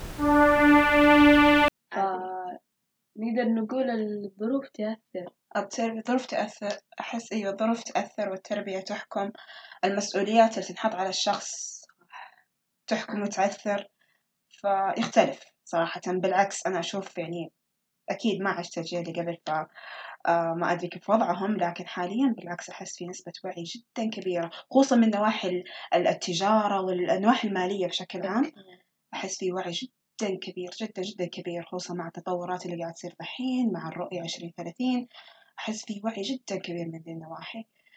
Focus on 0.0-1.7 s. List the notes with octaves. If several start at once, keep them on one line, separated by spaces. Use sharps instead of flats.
D4
D4
D4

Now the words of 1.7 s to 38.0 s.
آه نقدر نقول الظروف تأثر. التربية الظروف تأثر. أحس أيوة الظروف تأثر والتربية تحكم. المسؤوليات اللي تنحط على الشخص تحكم وتأثر. فيختلف صراحة. بالعكس أنا أشوف يعني أكيد ما عشت الجيل اللي قبل ف آه، ما أدري كيف وضعهم لكن حاليا بالعكس أحس في نسبة وعي جدا كبيرة خصوصا من نواحي ال- التجارة والنواحي المالية بشكل عام أحس في وعي جدا كبير جدا جدا كبير خصوصا مع التطورات اللي قاعد تصير الحين مع الرؤية عشرين ثلاثين أحس في وعي جدا كبير من ذي النواحي.